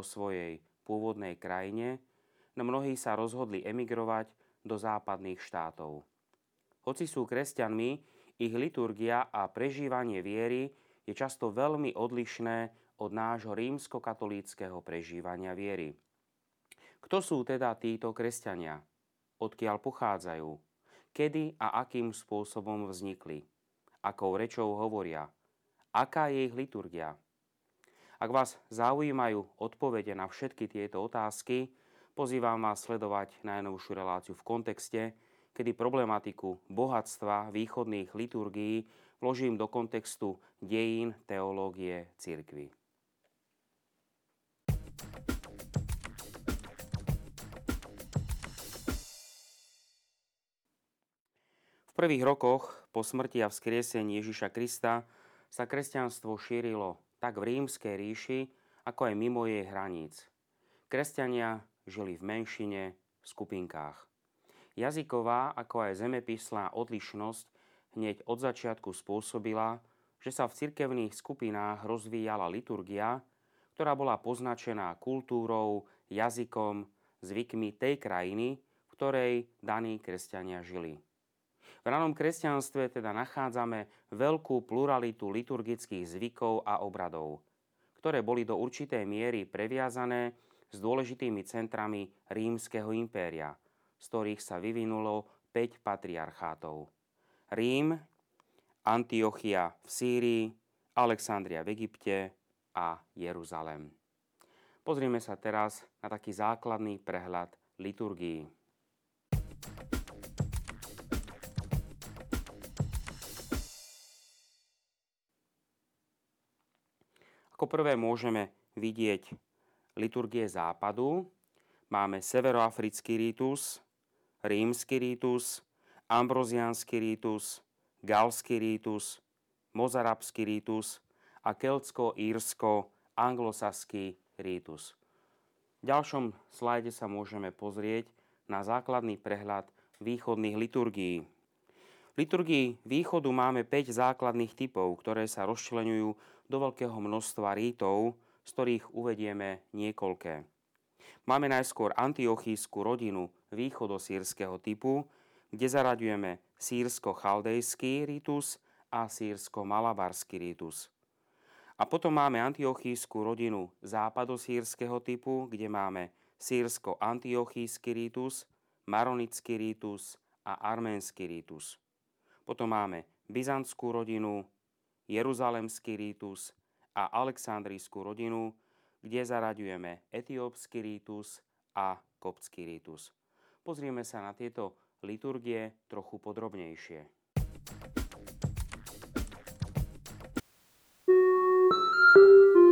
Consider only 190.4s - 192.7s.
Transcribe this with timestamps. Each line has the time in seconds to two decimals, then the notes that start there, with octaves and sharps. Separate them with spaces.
191.08 F#4
191.71 E6
191.93 F6
192.16 G4
192.54 F4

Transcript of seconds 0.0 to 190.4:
svojej pôvodnej krajine, no mnohí sa rozhodli emigrovať do západných štátov. Hoci sú kresťanmi, ich liturgia a prežívanie viery je často veľmi odlišné od nášho rímskokatolíckého prežívania viery. Kto sú teda títo kresťania? Odkiaľ pochádzajú? Kedy a akým spôsobom vznikli? Akou rečou hovoria, aká je ich liturgia. Ak vás zaujímajú odpovede na všetky tieto otázky, pozývam vás sledovať najnovšiu reláciu v kontexte, kedy problematiku bohatstva východných liturgií vložím do kontextu dejín teológie cirkvy. Prvých rokoch po smrti a vzkriesení Ježiša Krista sa kresťanstvo šírilo tak v rímskej ríši, ako aj mimo jej hraníc. Kresťania žili v menšine, v skupinkách. Jazyková, ako aj zemepislá odlišnosť hneď od začiatku spôsobila, že sa v cirkevných skupinách rozvíjala liturgia, ktorá bola poznačená kultúrou, jazykom, zvykmi tej krajiny, v ktorej daní kresťania žili. V ranom kresťanstve teda nachádzame veľkú pluralitu liturgických zvykov a obradov, ktoré boli do určitej miery previazané s dôležitými centrami rímskeho impéria, z ktorých sa vyvinulo 5 patriarchátov. Rím, Antiochia v Sýrii, Alexandria v Egypte a Jeruzalem. Pozrime sa teraz na taký základný prehľad liturgií. Ako prvé môžeme vidieť liturgie západu. Máme severoafrický rítus, rímsky rítus, ambroziánsky rítus, galský rítus, mozarabský rítus a keltsko-írsko-anglosaský rítus. V ďalšom slajde sa môžeme pozrieť na základný prehľad východných liturgií liturgii východu máme 5 základných typov, ktoré sa rozčlenujú do veľkého množstva rítov, z ktorých uvedieme niekoľké. Máme najskôr antiochísku rodinu východosírskeho typu, kde zaraďujeme sírsko-chaldejský rítus a sírsko-malabarský rítus. A potom máme antiochísku rodinu západosírskeho typu, kde máme sírsko-antiochísky rítus, maronický rítus a arménsky rítus. Potom máme byzantskú rodinu, Jeruzalemský rítus a Aleksandrijskú rodinu, kde zaraďujeme etiópsky rítus a koptský rítus. Pozrieme sa na tieto liturgie trochu podrobnejšie.